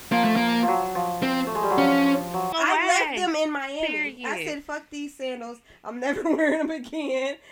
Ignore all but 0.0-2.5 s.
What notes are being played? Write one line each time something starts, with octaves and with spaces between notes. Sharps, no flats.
F3 A#3
A3
A#3
F3
F#3
F3
C4
A3
G#3
G3
F#3
F3 C#4
F#3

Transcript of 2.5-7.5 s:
them I left away. them in Miami. I said, "Fuck these sandals. I'm never wearing them again.